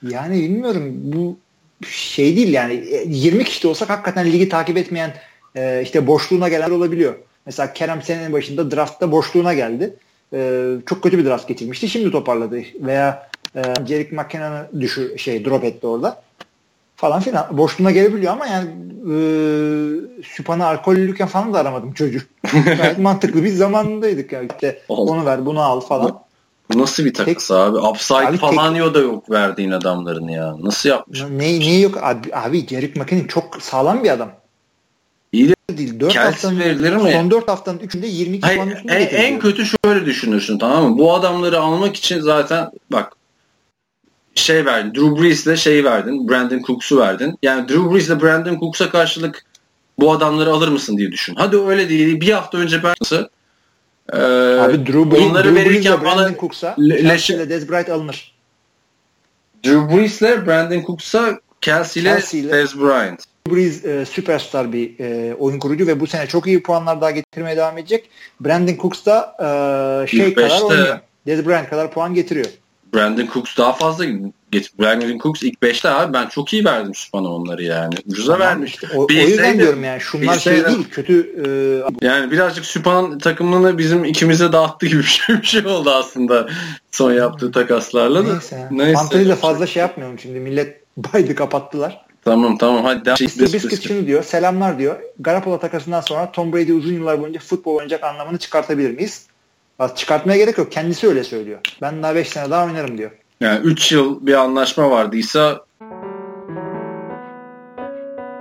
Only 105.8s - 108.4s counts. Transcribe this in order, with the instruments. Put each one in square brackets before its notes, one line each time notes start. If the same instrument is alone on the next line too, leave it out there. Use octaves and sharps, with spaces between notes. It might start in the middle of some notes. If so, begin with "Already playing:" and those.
Already playing: [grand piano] A3
F#3
G3
E3
F#3
G3
A3
B3
B3
C#4
B3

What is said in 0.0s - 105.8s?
Yani bilmiyorum bu şey değil yani 20 kişi de olsak hakikaten ligi takip etmeyen e, işte boşluğuna gelen olabiliyor. Mesela Kerem senenin başında draftta boşluğuna geldi. E, çok kötü bir draft getirmişti. Şimdi toparladı. Veya e, Jerick McKinnon'ı düşür şey drop etti orada. Falan filan. Boşluğuna gelebiliyor ama yani e, Süpan'ı alkollüyken falan da aramadım çocuğu. Gayet mantıklı bir zamandaydık. Yani. İşte onu ver bunu al falan. Bu nasıl bir takısı tek, abi? Upside abi falan tek, da yok verdiğin adamların ya. Nasıl yapmış? Ne, ne yok abi, abi Jerick McKinnon çok sağlam bir adam. İyi de değil. 4 haftanın, verilir mi? Son 4 haftanın 3'ünde 22 Hayır, puan üstünde en, en kötü şöyle düşünürsün tamam mı? Bu adamları almak için zaten bak şey verdin. Drew Brees'le şey verdin. Brandon Cooks'u verdin. Yani Drew Brees'le Brandon Cooks'a karşılık bu adamları alır mısın diye düşün. Hadi öyle değil. Bir hafta önce ben ee, Abi Drew Brees, onları Drew verirken Brees Brandon Cooks'a Kelsey ile Dez Bryant alınır. Drew Brees'le Brandon Cooks'a Kelsey ile Dez Bryant. Brees e, süperstar bir e, oyun kurucu ve bu sene çok iyi puanlar daha getirmeye devam edecek. Brandon Cooks da e, şey kadar oynuyor. Dez Bryant kadar puan getiriyor. Brandon Cooks daha fazla getir. Brandon Cooks ilk 5'te abi ben çok iyi verdim bana onları yani. Ucuza tamam, vermişti. O, o yüzden diyorum yani şunlar şey değil kötü. E, yani birazcık Süpan takımını bizim ikimize dağıttı gibi bir şey, bir şey oldu aslında son yaptığı takaslarla da. Neyse. Neyse. Fantezi de fazla şey yapmıyorum şimdi millet baydı kapattılar. Tamam tamam hadi devam. Mr. Biscuit şunu diyor. Selamlar diyor. Garoppolo takasından sonra Tom Brady uzun yıllar boyunca futbol oynayacak anlamını çıkartabilir miyiz? Bak, çıkartmaya gerek yok. Kendisi öyle söylüyor. Ben daha 5 sene daha oynarım diyor. Yani 3 yıl bir anlaşma vardıysa